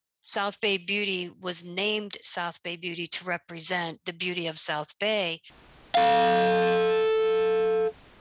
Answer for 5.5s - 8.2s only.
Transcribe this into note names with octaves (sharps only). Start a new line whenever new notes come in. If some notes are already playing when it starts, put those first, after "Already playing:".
A4 F5